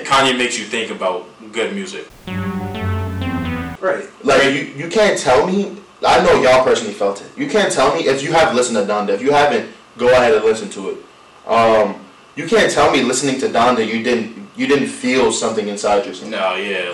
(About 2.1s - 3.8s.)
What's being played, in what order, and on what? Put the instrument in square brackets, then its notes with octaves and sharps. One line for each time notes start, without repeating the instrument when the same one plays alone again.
[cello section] G2 [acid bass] F#3
[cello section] F#2 [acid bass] A3
[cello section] E2 [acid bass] C4
[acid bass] B3